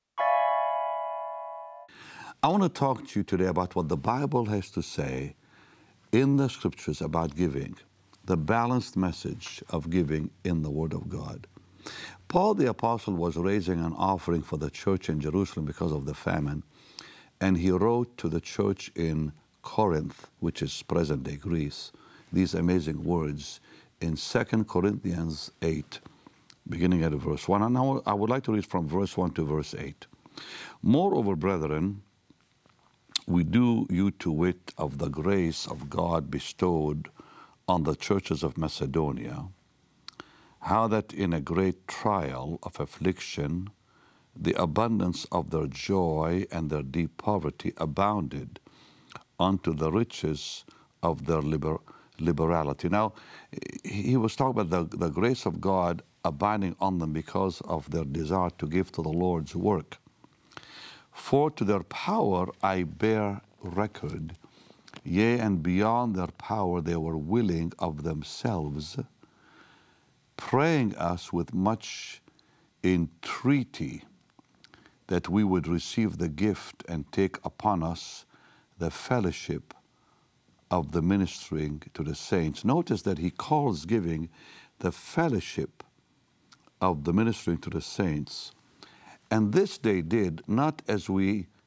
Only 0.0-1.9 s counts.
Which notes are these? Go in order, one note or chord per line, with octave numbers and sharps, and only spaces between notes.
D5 E5 F5 G#5 B5 C#6